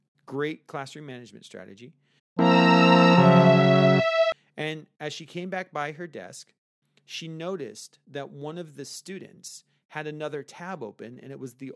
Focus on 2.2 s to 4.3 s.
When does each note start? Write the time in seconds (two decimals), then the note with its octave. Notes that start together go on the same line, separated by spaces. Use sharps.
2.39 F3 A#3 C4 E4 A#5 E6
3.18 C#3 F#3 E5